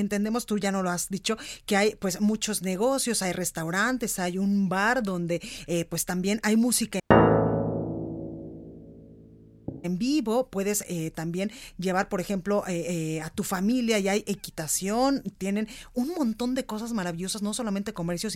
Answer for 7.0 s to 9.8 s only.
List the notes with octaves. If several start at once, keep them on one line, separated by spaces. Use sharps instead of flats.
A1 D#2 A2 E3 B3 A#5